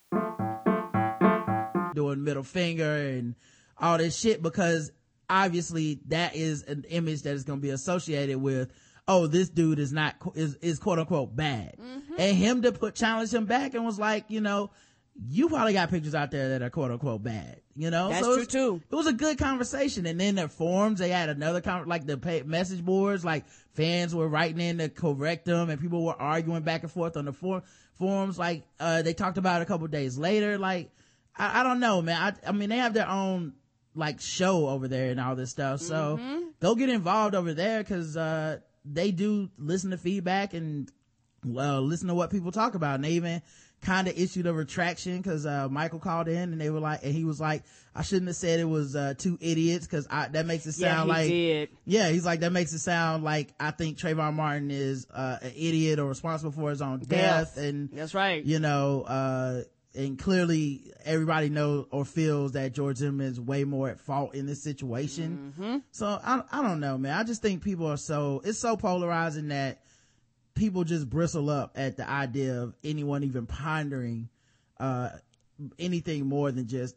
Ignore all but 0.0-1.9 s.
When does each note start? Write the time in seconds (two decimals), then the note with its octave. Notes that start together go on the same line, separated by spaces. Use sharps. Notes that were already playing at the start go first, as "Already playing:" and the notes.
0.12 F3 A3
0.39 A2
0.66 F3 A3
0.94 A2
1.21 F3 A3
1.47 A2
1.75 F3